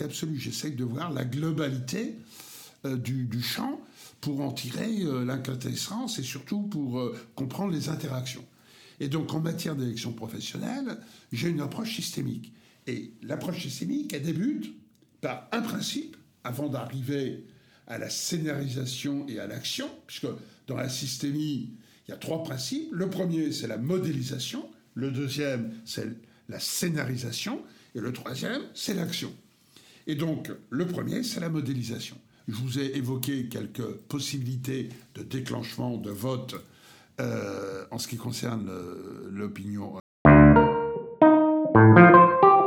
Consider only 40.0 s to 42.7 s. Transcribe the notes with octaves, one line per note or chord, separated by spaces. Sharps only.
D2
A#4
D#4
A2
F3
C5
G4